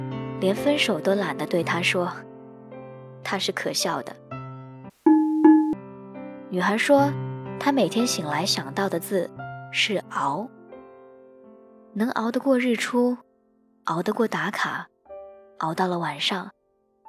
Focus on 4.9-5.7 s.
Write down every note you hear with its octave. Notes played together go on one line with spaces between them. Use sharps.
D#4
D#4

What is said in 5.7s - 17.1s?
女孩说，她每天醒来想到的字是熬，能熬得过日出，熬得过打卡，熬到了晚上，